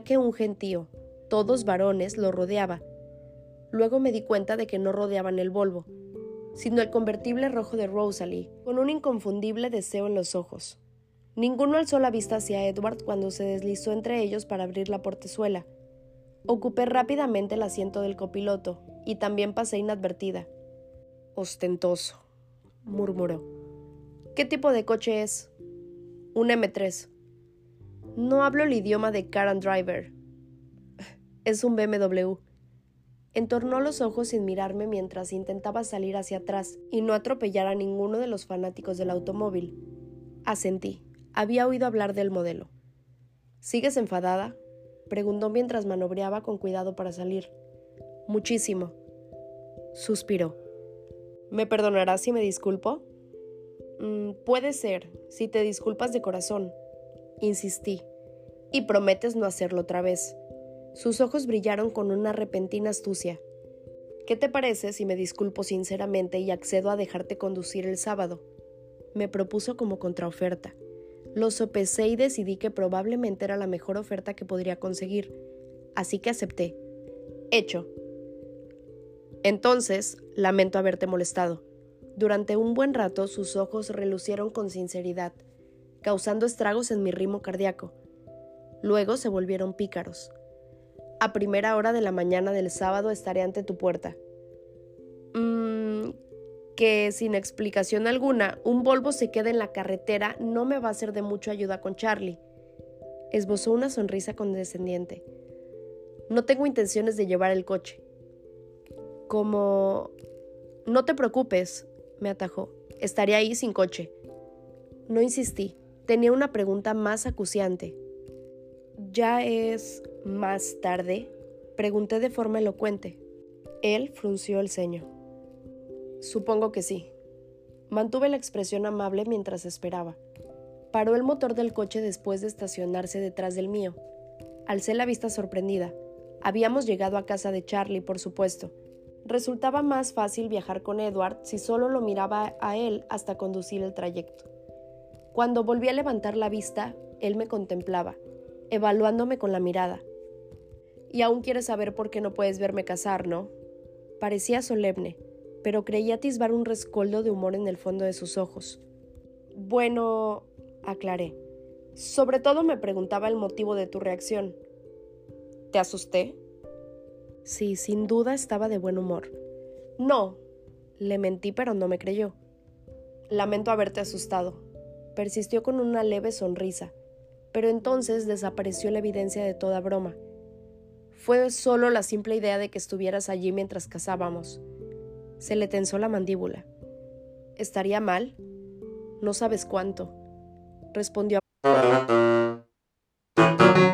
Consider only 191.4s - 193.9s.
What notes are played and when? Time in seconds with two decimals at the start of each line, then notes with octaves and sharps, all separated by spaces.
191.65 C#3
191.74 C3
191.82 B2
191.91 C3
192.08 A#2
193.38 A2 E3
193.60 A#2 F#3
193.75 F#3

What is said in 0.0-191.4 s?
que un gentío, todos varones, lo rodeaba. Luego me di cuenta de que no rodeaban el Volvo, sino el convertible rojo de Rosalie, con un inconfundible deseo en los ojos. Ninguno alzó la vista hacia Edward cuando se deslizó entre ellos para abrir la portezuela. Ocupé rápidamente el asiento del copiloto y también pasé inadvertida. Ostentoso, murmuró. ¿Qué tipo de coche es? Un M3. No hablo el idioma de car and driver. Es un BMW. Entornó los ojos sin mirarme mientras intentaba salir hacia atrás y no atropellar a ninguno de los fanáticos del automóvil. Asentí. Había oído hablar del modelo. ¿Sigues enfadada? preguntó mientras manobreaba con cuidado para salir. Muchísimo. Suspiró. ¿Me perdonarás si me disculpo? Mm, puede ser, si te disculpas de corazón. Insistí. Y prometes no hacerlo otra vez. Sus ojos brillaron con una repentina astucia. ¿Qué te parece si me disculpo sinceramente y accedo a dejarte conducir el sábado? Me propuso como contraoferta. Lo sopesé y decidí que probablemente era la mejor oferta que podría conseguir, así que acepté. Hecho. Entonces, lamento haberte molestado. Durante un buen rato sus ojos relucieron con sinceridad, causando estragos en mi ritmo cardíaco. Luego se volvieron pícaros. A primera hora de la mañana del sábado estaré ante tu puerta. Mmm, que sin explicación alguna un Volvo se quede en la carretera no me va a ser de mucha ayuda con Charlie. Esbozó una sonrisa condescendiente. No tengo intenciones de llevar el coche. Como... No te preocupes, me atajó. Estaré ahí sin coche. No insistí. Tenía una pregunta más acuciante. ¿Ya es más tarde? Pregunté de forma elocuente. Él frunció el ceño. Supongo que sí. Mantuve la expresión amable mientras esperaba. Paró el motor del coche después de estacionarse detrás del mío. Alcé la vista sorprendida. Habíamos llegado a casa de Charlie, por supuesto. Resultaba más fácil viajar con Edward si solo lo miraba a él hasta conducir el trayecto. Cuando volví a levantar la vista, él me contemplaba, evaluándome con la mirada. Y aún quieres saber por qué no puedes verme casar, ¿no? Parecía solemne, pero creía atisbar un rescoldo de humor en el fondo de sus ojos. Bueno, aclaré. Sobre todo me preguntaba el motivo de tu reacción. ¿Te asusté? Sí, sin duda estaba de buen humor. No, le mentí, pero no me creyó. Lamento haberte asustado. Persistió con una leve sonrisa, pero entonces desapareció la evidencia de toda broma. Fue solo la simple idea de que estuvieras allí mientras cazábamos. Se le tensó la mandíbula. ¿Estaría mal? No sabes cuánto, respondió